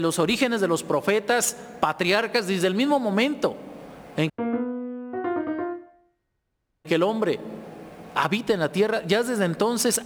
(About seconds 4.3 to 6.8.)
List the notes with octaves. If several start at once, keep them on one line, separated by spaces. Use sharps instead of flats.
A#3
B3
F#4
F4
D#4
D#4
F4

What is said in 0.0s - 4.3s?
los orígenes de los profetas, patriarcas, desde el mismo momento en